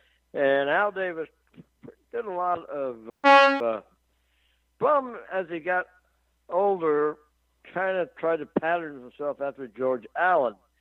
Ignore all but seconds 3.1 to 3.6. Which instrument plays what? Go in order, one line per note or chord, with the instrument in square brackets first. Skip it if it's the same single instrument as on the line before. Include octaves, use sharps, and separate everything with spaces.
[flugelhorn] C#4